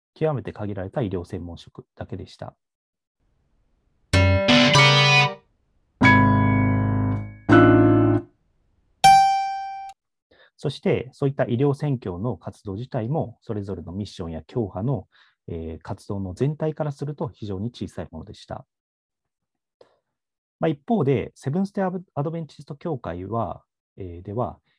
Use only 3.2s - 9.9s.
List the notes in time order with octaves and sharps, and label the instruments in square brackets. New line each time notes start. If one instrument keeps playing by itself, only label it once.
[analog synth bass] F#2 [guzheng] G3
[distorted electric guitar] C2 D3 [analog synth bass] B3
[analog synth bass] C#3 [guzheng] G4 A#4 [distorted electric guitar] F#5 B5
[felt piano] G#1 C3 B5 G#6 C#7
A1 D4 D#4 F4 E6 F#6
[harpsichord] G5